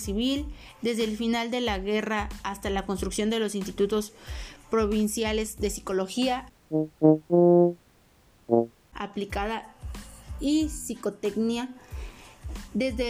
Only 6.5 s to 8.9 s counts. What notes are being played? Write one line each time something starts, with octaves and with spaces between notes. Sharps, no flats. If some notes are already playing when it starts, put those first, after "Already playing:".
D#3
D#3
F3
A#2